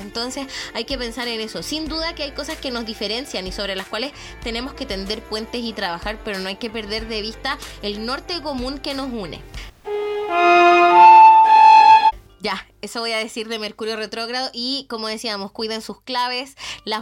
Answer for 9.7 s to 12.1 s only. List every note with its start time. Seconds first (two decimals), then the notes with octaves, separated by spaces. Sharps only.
9.87 G#4
10.32 F4 D#6
10.94 A5
11.46 G#5 A5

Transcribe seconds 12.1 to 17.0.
Ya, eso voy a decir de Mercurio retrógrado y como decíamos, cuiden sus claves, las